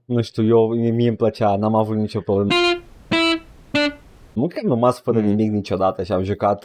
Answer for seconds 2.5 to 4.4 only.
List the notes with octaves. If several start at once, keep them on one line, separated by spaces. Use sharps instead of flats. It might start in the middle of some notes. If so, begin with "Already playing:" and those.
F4
E4
D4